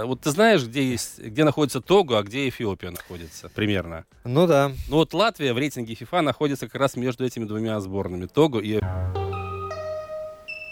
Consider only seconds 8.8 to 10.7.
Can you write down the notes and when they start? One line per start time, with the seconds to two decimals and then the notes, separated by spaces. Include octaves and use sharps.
8.82 F#2
9.15 G4
9.33 D#6
9.71 D#5
10.48 E7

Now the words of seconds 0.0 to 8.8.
Вот ты знаешь, где, есть, где находится Того, а где Эфиопия находится? Примерно. Ну да. Ну вот Латвия в рейтинге ФИФА находится как раз между этими двумя сборными, Того и